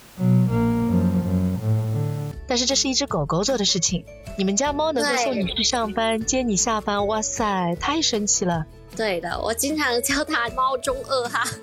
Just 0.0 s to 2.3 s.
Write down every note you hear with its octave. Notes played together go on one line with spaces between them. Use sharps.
B2 F#3
A#1 A#3
F#2 F3
F#2
A2
D3